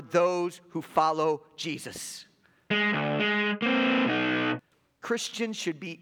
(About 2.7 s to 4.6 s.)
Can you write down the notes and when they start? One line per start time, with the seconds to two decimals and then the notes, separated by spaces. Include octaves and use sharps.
2.71 G#3
2.93 D2
3.20 G#3
3.62 A#3 C4
4.06 B2 D#4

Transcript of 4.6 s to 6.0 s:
Christians should be